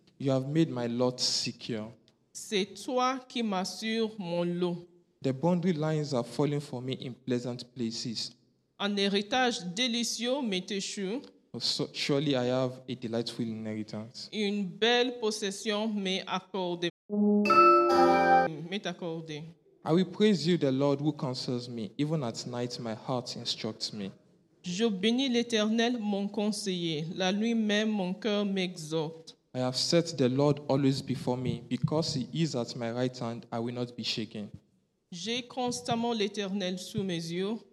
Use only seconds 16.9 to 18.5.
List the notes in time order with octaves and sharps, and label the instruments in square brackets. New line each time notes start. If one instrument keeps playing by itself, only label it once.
[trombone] G#3
[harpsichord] D4 [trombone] F4 [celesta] E6 E7
[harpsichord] F2 G3 C4 [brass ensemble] G5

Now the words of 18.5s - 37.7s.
m'est accordée. I will praise you, the Lord who counsels me. Even at night, my heart instructs me. Je bénis l'Éternel, mon conseiller. La nuit même, mon cœur m'exhorte. I have set the Lord always before me. Because he is at my right hand, I will not be shaken. J'ai constamment l'Éternel sous mes yeux.